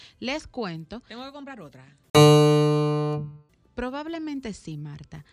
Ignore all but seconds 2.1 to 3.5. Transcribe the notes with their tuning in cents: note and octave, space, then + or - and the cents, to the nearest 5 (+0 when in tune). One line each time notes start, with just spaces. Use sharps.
D3 +30